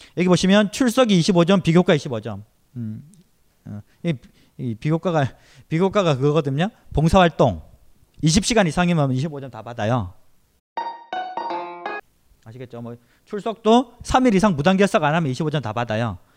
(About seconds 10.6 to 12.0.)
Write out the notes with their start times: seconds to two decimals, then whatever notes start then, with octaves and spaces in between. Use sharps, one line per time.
10.77 A#5
11.13 F#5
11.37 A#5
11.50 F3
11.86 G#4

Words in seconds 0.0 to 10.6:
여기 보시면 출석이 25점, 비교과 25점. 음. 어, 이, 이 비교과가 비교과가 그거거든요. 봉사활동 20시간 이상이면 25점 다 받아요.